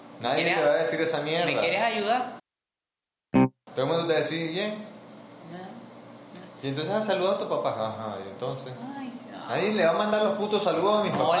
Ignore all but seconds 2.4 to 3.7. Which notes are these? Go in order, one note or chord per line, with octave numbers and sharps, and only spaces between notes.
C2 C3